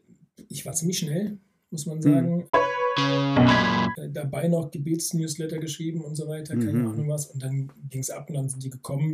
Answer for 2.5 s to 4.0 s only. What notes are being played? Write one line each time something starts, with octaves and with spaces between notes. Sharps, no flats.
B4 C#5 B5
C#3
B1 F#2 B2
F#2 A#2 B5 G#6 B6